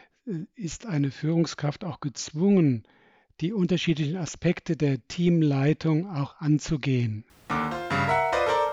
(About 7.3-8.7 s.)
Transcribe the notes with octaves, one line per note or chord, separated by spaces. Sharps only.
D#2 D3 D6
F4 C5
G2 C#3
A#4 E5 F#5
F4 B4 C5 D5 D#5
A4 A#4 C5 D5